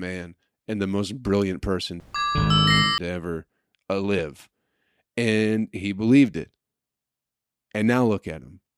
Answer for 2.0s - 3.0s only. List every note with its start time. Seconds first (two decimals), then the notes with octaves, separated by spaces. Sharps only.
2.14 D6 G#6
2.35 G#1 D3
2.50 E6
2.67 A#6 C7